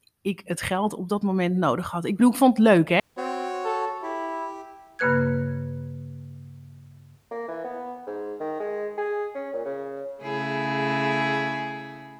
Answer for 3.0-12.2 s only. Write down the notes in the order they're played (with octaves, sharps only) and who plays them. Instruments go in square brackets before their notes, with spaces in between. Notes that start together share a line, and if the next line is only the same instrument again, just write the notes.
[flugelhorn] C4 [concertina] F#4 C#5
[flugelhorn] A4
[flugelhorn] E4 [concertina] G4
[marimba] G2 C#3 A#3 B4 F#6 G#6
[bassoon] A#3
E3
B3
G#2
D#3
G#3
G#4
C#4
A#2
C#3
[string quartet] C#3 A3 E4 G#4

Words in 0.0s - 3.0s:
ik het geld op dat moment nodig had. Ik bedoel, ik vond het leuk, hè?